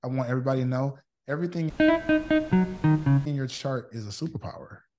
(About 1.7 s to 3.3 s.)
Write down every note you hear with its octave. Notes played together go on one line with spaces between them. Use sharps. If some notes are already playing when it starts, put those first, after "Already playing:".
D#4
E4
D#4
D#4
F#3
D#3
C#3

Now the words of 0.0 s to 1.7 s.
I want everybody to know everything